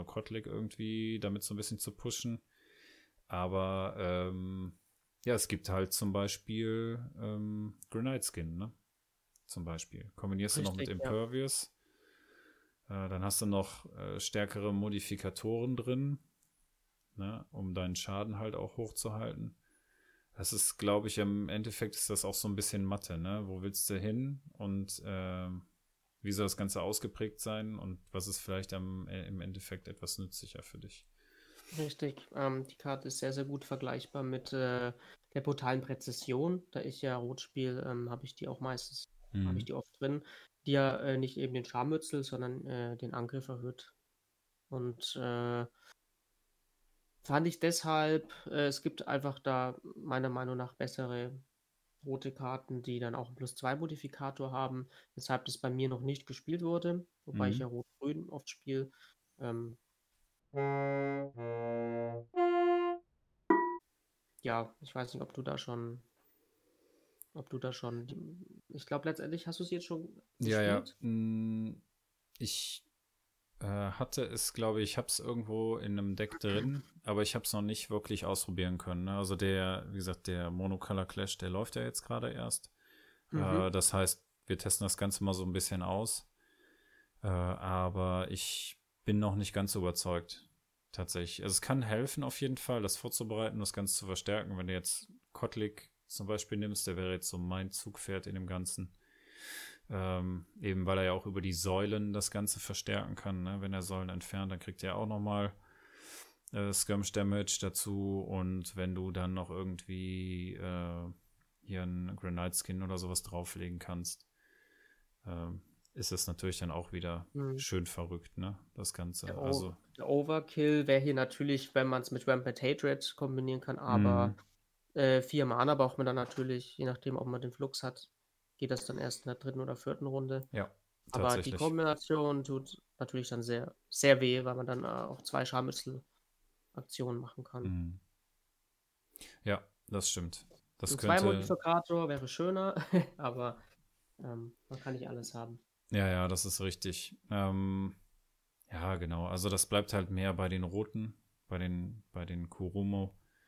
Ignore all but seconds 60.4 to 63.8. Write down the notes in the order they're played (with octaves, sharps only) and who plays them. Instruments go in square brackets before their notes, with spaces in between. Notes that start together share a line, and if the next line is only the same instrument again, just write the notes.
[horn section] C#3
A#2
F4
[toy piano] F4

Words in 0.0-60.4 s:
Kotlik irgendwie damit so ein bisschen zu pushen. Aber ähm, ja, es gibt halt zum Beispiel ähm, Grenade Skin, ne? Zum Beispiel. Kombinierst Richtig, du noch mit Impervious. Ja. Äh, dann hast du noch äh, stärkere Modifikatoren drin, ne, um deinen Schaden halt auch hochzuhalten. Das ist, glaube ich, im Endeffekt ist das auch so ein bisschen Mathe, ne? Wo willst du hin und äh, wie soll das Ganze ausgeprägt sein und was ist vielleicht am, äh, im Endeffekt etwas nützlicher für dich? Richtig. Ähm, die Karte ist sehr, sehr gut vergleichbar mit äh, der brutalen Präzision. Da ich ja Rot spiele, ähm, habe ich die auch meistens mhm. habe ich die oft drin, die ja äh, nicht eben den Scharmützel, sondern äh, den Angriff erhöht. Und äh, fand ich deshalb, äh, es gibt einfach da meiner Meinung nach bessere rote Karten, die dann auch einen plus 2 Modifikator haben, weshalb das bei mir noch nicht gespielt wurde, wobei mhm. ich ja Rot-Grün oft spiele. Ähm,